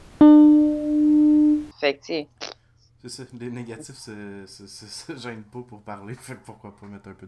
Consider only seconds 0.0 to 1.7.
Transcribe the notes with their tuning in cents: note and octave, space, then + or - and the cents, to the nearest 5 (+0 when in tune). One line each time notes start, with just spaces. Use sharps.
D4 +40